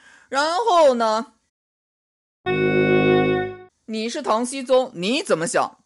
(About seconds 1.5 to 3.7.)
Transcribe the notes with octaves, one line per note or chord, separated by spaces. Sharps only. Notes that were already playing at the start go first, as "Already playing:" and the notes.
G#1 F#4